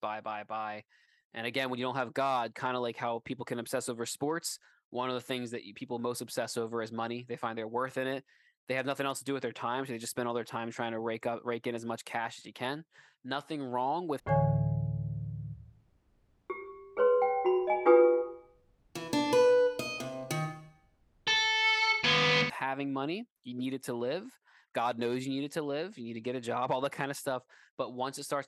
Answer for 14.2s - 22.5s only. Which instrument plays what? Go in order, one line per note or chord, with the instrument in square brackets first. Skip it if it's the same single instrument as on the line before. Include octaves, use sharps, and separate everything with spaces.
[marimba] D2 A2 D3 E3 C#5 G#5
[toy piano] G4
G#4 B4 C#5 C6
G5
F#4 B5
D#5 G#5
D4 F4 G4 B4 G#5 D#6
[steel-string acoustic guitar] E3
D4
B4
D#5
C3
D#3
[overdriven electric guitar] A4
D#2 B3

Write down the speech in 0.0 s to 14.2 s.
buy, buy, buy. And again, when you don't have God, kind of like how people can obsess over sports, one of the things that people most obsess over is money. They find their worth in it. They have nothing else to do with their time, so they just spend all their time trying to rake up, rake in as much cash as you can. Nothing wrong with